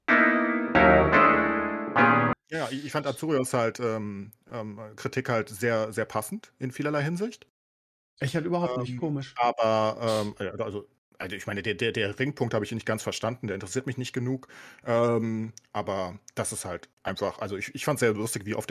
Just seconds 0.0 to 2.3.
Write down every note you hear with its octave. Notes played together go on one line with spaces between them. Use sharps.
A#3 B3 D#4 E4
D#2 F#3 C#4 D#4 E4 A#4
G#3 A3 D4 E4 G#4 A4
A#2 D#3 B3 C#4 G4 G#4